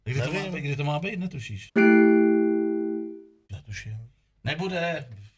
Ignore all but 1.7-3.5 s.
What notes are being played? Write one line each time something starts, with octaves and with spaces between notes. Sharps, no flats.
A3 E4 G4 F#6 C7 D7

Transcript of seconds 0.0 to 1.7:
kdy, to má, nevím. být, kdy to má být, netušíš?